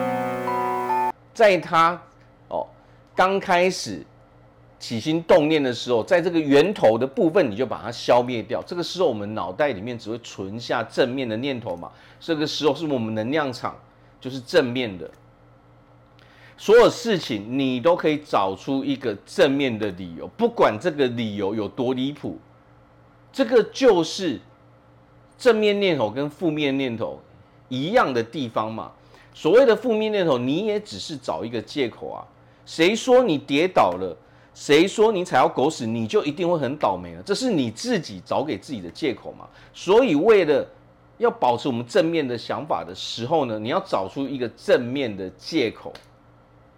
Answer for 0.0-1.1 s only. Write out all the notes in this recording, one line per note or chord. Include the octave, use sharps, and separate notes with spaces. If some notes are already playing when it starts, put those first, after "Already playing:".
Already playing: B2 F#3 C4
B5
A5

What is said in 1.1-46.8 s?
在他哦刚开始起心动念的时候，在这个源头的部分，你就把它消灭掉。这个时候，我们脑袋里面只会存下正面的念头嘛。这个时候，是我们能量场就是正面的，所有事情你都可以找出一个正面的理由，不管这个理由有多离谱。这个就是正面念头跟负面念头一样的地方嘛。所谓的负面念头，你也只是找一个借口啊。谁说你跌倒了？谁说你踩到狗屎，你就一定会很倒霉了？这是你自己找给自己的借口嘛。所以，为了要保持我们正面的想法的时候呢，你要找出一个正面的借口。